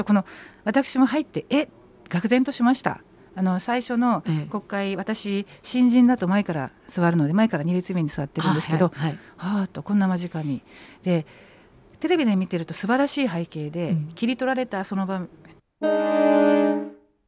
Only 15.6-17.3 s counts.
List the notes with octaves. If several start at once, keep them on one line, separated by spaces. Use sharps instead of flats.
G#3 D4 D#4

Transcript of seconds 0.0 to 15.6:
この私も入ってえ愕然としました。あの最初の国会、ええ、私新人だと前から座るので前から2列目に座ってるんですけど、はいはい、はあとこんな間近に。でテレビで見てると素晴らしい背景で、切り取られたその場